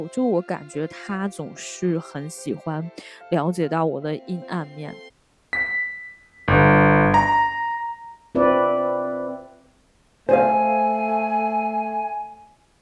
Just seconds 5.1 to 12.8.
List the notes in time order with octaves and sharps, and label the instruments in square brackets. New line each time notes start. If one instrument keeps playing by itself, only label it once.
[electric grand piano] B6
G1
A#5
[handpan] C4 F4 B4 D5 E5
[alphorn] A3 [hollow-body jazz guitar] C5 F5 [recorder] G#5